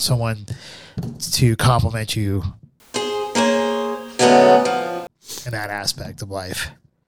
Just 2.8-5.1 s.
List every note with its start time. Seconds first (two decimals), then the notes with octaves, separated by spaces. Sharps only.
2.94 G#4 C5
3.35 A#3 G#4 C5 C#5
4.19 D3 F#3 G#3 A3 B3 C#4
4.65 F3